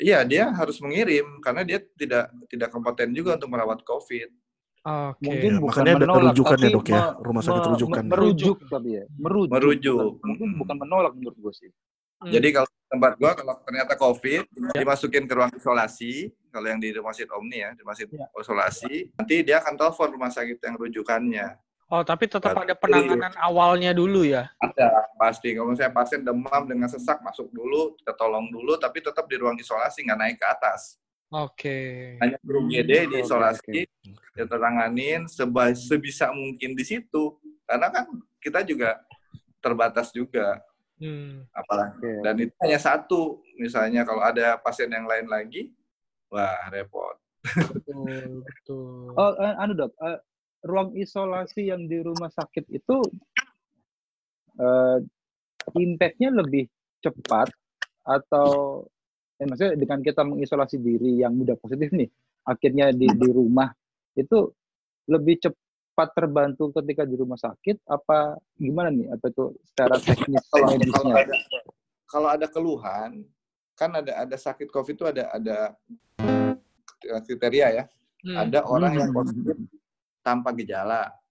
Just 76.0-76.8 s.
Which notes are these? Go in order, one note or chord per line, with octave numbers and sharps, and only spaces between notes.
A2 G#3 C4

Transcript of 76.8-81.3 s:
kriteria ya. Hmm. Ada orang yang Hmm. positif tanpa gejala.